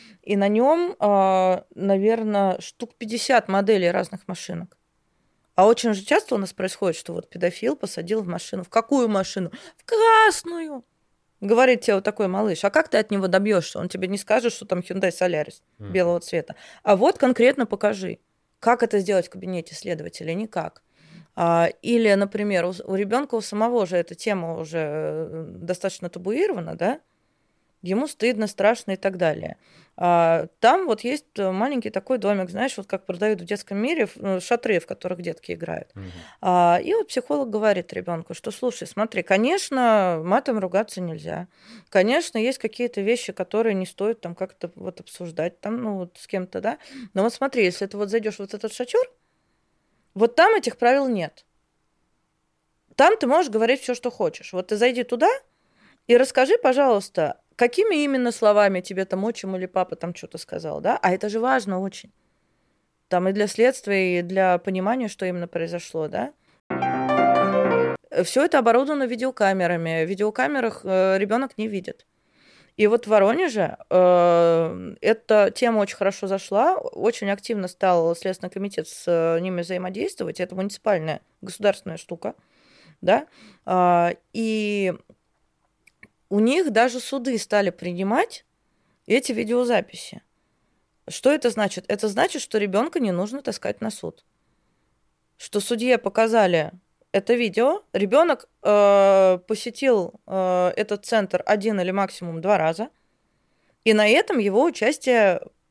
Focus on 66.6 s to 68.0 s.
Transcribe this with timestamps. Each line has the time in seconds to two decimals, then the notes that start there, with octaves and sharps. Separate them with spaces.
66.70 C2
66.82 G5
66.93 C3
67.09 D5
67.17 C2 F5
67.35 D5
67.41 G3
67.52 C5
67.65 C2
67.71 A#4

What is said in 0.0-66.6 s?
и на нем, а, наверное, штук 50 моделей разных машинок. А очень же часто у нас происходит, что вот педофил посадил в машину. В какую машину? В красную. Говорит тебе вот такой малыш, а как ты от него добьешься? Он тебе не скажет, что там Hyundai Solaris mm. белого цвета. А вот конкретно покажи, как это сделать в кабинете следователя, никак. А, или, например, у, ребенка у самого же эта тема уже э, достаточно табуирована, да? Ему стыдно, страшно и так далее. А, там вот есть маленький такой домик, знаешь, вот как продают в детском мире ну, шатры, в которых детки играют. Угу. А, и вот психолог говорит ребенку, что слушай, смотри, конечно, матом ругаться нельзя. Конечно, есть какие-то вещи, которые не стоит там как-то вот обсуждать там, ну, вот с кем-то, да. Но вот смотри, если ты вот зайдешь вот этот шатер, вот там этих правил нет. Там ты можешь говорить все, что хочешь. Вот ты зайди туда и расскажи, пожалуйста, какими именно словами тебе там отчим или папа там что-то сказал, да? А это же важно очень. Там и для следствия, и для понимания, что именно произошло, да?